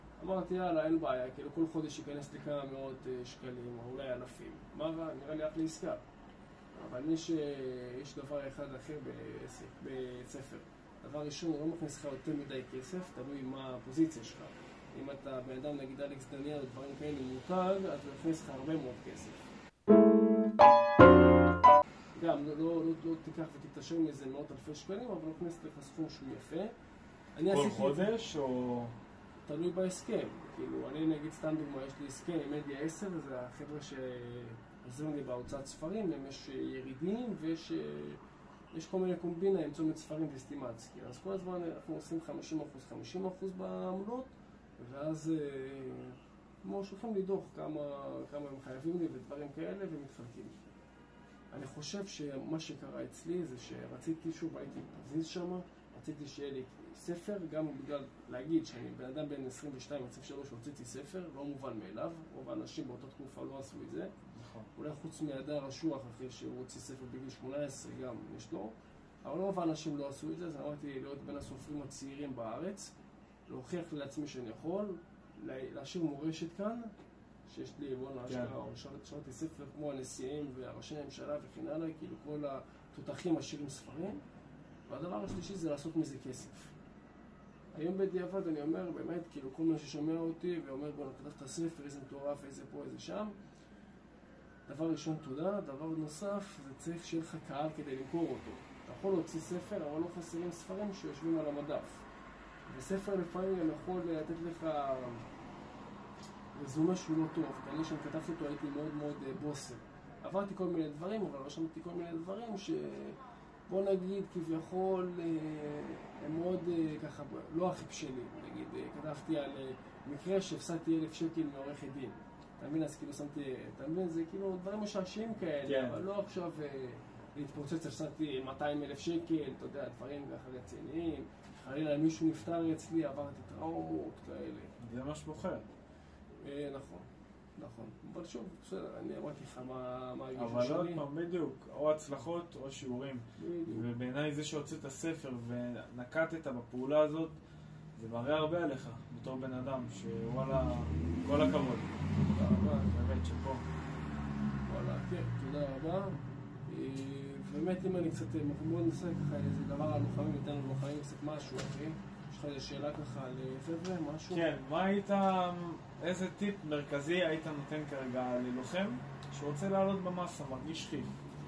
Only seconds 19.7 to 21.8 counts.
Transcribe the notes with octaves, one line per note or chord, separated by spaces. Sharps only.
G#3 A3 E4
D5 G#5 B5
F2 D4 F#4 C5 C6 F6
D5 F#5 B5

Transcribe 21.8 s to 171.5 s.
גם, לא, לא, לא, לא תיקח ותתעשר מזה מאות אלפי שקלים, אבל הוא יכניס לך סכום שהוא יפה. אני כל עשיתי זה- חודש או... תלוי בהסכם. כאילו, אני נגיד, סתם דוגמה, יש לי הסכם עם מדיה 10, זה החבר'ה שעוזרים לי בהוצאת ספרים, להם יש אה, ירידים ויש אה, יש כל מיני קומבינה עם צומת ספרים וסטימצקי. אז כל הזמן אנחנו עושים 50%, 50% בעמלות, ואז כמו שולחים לי דוח כמה, כמה הם חייבים לי ודברים כאלה, ומתחלקים. אני חושב שמה שקרה אצלי זה שרציתי, שוב, הייתי פזיז שם, רציתי שיהיה לי ספר, גם בגלל להגיד שאני בן אדם בן 22, מצב שלוש, הוצאתי ספר, לא מובן מאליו, רוב האנשים באותה תקופה לא עשו את זה. נכון. אולי חוץ מהדר אשוח, אחרי שהוא הוציא ספר בגיל 18, גם יש לו. אבל רוב האנשים לא עשו את זה, אז אמרתי להיות בין הסופרים הצעירים בארץ, להוכיח לעצמי שאני יכול, להשאיר מורשת כאן, שיש לי, בואנה, כן. אשכרה, שרתי ספר כמו הנשיאים והראשי הממשלה וכן הלאה, כאילו כל התותחים משאירים ספרים. והדבר השלישי זה לעשות מזה כסף. היום בדיעבד אני אומר, באמת, כאילו כל מי ששומע אותי ואומר, בואנה, כתבת ספר, איזה מטורף, איזה פה, איזה שם, דבר ראשון, תודה. דבר נוסף, זה צריך שיהיה לך קהל כדי למכור אותו. אתה יכול להוציא ספר, אבל לא חסרים ספרים שיושבים על המדף. וספר לפעמים גם יכול לתת לך רזומה שהוא לא טוב, כי אני, כשכתבתי אותו, הייתי מאוד מאוד אה, בוסר. עברתי כל מיני דברים, אבל רשמתי כל מיני דברים ש... בוא נגיד, כביכול, אה, הם מאוד אה, ככה, לא הכי בשלים. נגיד, כתבתי על מקרה שהפסדתי אלף שקל מעורכת דין. אתה מבין? אז כאילו שמתי, אתה מבין? זה כאילו דברים משעשעים כאלה, כן. אבל לא עכשיו להתפוצץ, הפסדתי 200 אלף שקל, אתה יודע, דברים ככה רציניים. חלילה מישהו נפטר אצלי, עברתי טראומות כאלה. זה מה שבוחר. אה, נכון, נכון. אבל שוב, בסדר, אני אמרתי לך מה מה הגישה אבל עוד שלי. פעם, בדיוק, או הצלחות או שיעורים. ובעיניי זה שהוצאת ספר ונקטת בפעולה הזאת, זה מראה הרבה עליך, בתור בן אדם, שוואלה, כל הכבוד. תודה רבה. באמת, שאפו. וואלה, כן, תודה רבה. אה, באמת, אם אני קצת, אה, בוא נעשה ככה איזה דבר על לוחמים, ניתן ללוחמים קצת משהו, אחי. יש לך איזה שאלה ככה לחבר'ה, משהו? כן, מה היית, איזה טיפ מרכזי היית נותן כרגע ללוחם שרוצה לעלות במסה, מרגיש חיף?